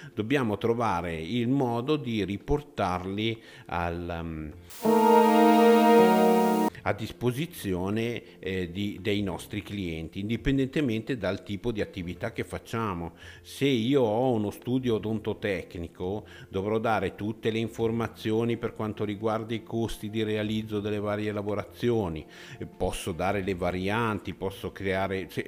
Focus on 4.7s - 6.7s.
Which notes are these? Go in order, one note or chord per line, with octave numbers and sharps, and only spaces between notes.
A3 A#3 D#4 A#4
F#3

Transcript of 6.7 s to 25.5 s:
a disposizione eh, di, dei nostri clienti, indipendentemente dal tipo di attività che facciamo. Se io ho uno studio odontotecnico, dovrò dare tutte le informazioni per quanto riguarda i costi di realizzo delle varie lavorazioni, posso dare le varianti, posso creare,